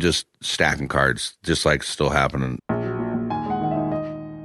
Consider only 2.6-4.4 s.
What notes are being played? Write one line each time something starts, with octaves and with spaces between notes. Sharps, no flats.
A#1
F#3
A#2
A#1
D#2 G#5
G#3 F#5
D#3 F#5
D#4 E5
D#5